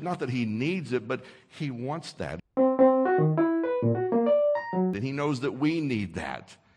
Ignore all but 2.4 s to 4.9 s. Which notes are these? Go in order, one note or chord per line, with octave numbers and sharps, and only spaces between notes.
C4
C4
F#4
D#3
E4
B4
A#2
F#4
A#3
D5
A#5
F#3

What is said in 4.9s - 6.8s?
And he knows that we need that.